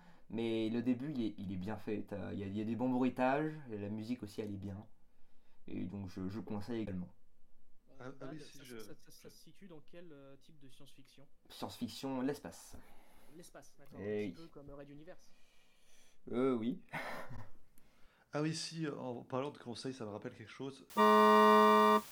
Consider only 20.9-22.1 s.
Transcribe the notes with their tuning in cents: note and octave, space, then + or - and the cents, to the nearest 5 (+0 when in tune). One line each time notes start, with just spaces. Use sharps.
G#3 +45 A#5 +20 D6 +0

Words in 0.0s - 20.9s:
Mais le début il est, il est bien fait, il y, a, il y a des bons bruitages, et la musique aussi elle est bien. Et donc je, je conseille également. Ah- ah oui, si, ça, je- ça- ça- ça se situe dans quel euh, type de science-fiction? Science-fiction, l'espace. L'espace, d'accord. Eh un petit peu comme Red Universe. Euh oui. Ah oui, si, en parlant de conseils, ça me rappelle quelque chose.